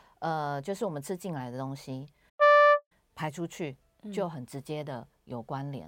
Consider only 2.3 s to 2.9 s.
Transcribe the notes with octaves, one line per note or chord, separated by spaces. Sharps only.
D5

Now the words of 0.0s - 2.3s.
嗯、呃，就是我们吃进来的东西